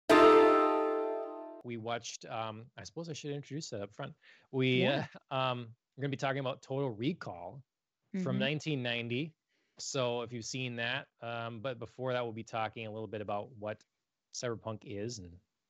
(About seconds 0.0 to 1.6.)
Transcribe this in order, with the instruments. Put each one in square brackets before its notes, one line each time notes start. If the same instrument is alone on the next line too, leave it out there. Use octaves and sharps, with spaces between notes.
[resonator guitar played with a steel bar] D#4 F4 G4 A4 E5